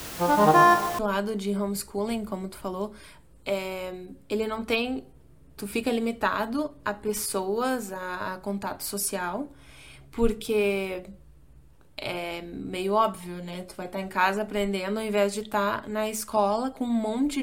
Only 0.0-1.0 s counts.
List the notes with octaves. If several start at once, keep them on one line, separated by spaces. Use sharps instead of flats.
F3
D4
G#3
D#3
F4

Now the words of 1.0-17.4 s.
lado de homeschooling, como tu falou, é, ele não tem. Tu fica limitado a pessoas, a, a contato social, porque é meio óbvio, né? Tu vai estar em casa aprendendo ao invés de estar na escola com um monte